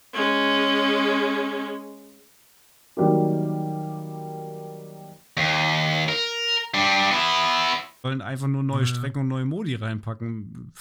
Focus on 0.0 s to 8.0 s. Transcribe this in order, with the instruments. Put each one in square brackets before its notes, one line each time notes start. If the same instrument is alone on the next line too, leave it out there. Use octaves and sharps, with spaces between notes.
[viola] G#3 C#4
[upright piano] D#3 F#3 G3 A#3 G4
[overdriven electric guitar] D#2
A#4
G3 D4
B3 E4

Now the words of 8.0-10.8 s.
sollen einfach nur neue ja. Strecken und neue Modi reinpacken.